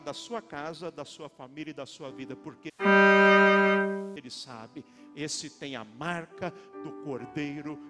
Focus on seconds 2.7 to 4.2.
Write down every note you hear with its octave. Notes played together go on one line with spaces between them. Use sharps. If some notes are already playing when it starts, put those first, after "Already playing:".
G3 D#5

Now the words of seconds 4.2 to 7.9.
ele sabe, esse tem a marca do Cordeiro